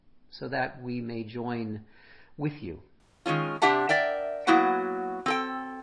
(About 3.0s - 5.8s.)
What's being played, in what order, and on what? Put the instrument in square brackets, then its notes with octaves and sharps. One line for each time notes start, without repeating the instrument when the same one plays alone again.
[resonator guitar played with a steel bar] D#3 G#3 C#4 F4
C3 D4 G4 E5 F#5 A5
A#4 D5 E5 G5
F#3 A#3 B3 E4 F#4 F#5
C4 A4 G5